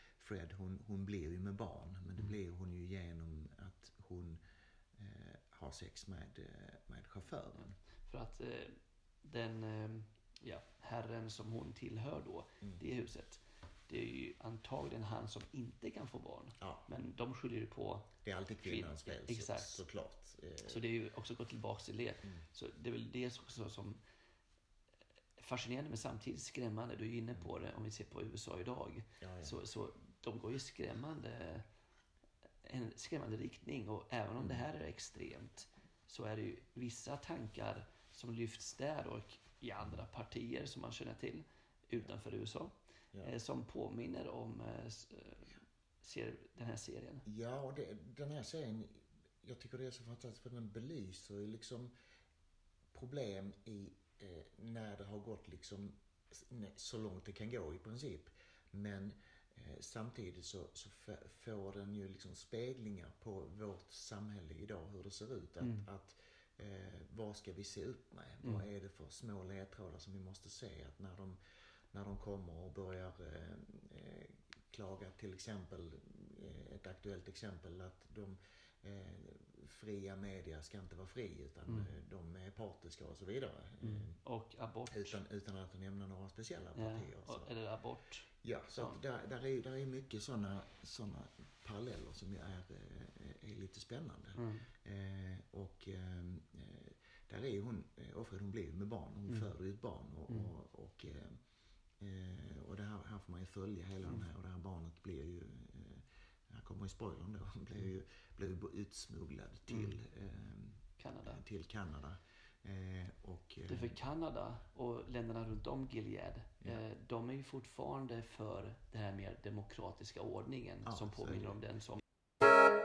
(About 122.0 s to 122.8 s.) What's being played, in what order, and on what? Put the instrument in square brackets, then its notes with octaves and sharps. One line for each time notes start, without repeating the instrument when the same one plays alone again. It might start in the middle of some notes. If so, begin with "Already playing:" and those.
[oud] G#3 [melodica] C#4 A#4 E5